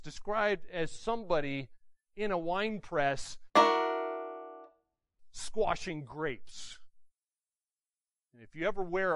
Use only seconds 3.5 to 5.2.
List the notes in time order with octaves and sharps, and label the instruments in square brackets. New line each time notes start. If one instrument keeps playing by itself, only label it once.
[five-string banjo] D4 E4 F#4 A#4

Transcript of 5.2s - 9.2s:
squashing grapes. And if you ever wear